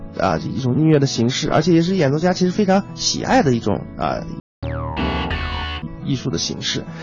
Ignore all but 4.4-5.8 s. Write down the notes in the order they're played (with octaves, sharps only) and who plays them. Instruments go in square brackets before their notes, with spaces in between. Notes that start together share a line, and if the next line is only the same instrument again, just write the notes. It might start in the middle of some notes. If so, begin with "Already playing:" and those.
[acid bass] D#2 [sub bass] A#2 [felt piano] C#4
[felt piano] F1 C3 A#3 [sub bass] C#2 [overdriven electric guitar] E3 F#4
[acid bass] F1 [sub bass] D#2 [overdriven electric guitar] D3 F#4 [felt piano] A6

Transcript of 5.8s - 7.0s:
艺术的形式